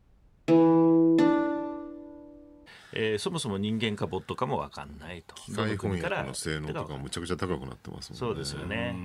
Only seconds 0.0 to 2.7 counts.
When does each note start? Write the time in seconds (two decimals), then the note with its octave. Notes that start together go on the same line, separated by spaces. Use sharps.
0.48 E3
1.18 D4